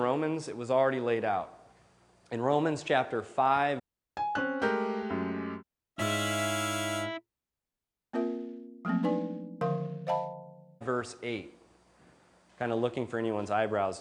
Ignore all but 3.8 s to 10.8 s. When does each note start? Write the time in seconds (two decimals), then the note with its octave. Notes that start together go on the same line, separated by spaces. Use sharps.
4.17 G#5
4.35 C4 C#4 F#6
4.62 G#3 A3 G4 A#4 G6
5.10 F#2
5.99 G#2 C#4 D#4 E4 E5 F5
8.13 A#3 C4 F4 A#4 E5
8.85 F3 F#3 A3 A#3 C4
9.03 D4 D#4 B4 D5 G#5
9.61 D3 D#3 F3 A#4 F5
10.07 C5 D#5 F5 G5 A5 B5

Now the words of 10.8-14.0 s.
verse 8 kind of looking for anyone's eyebrows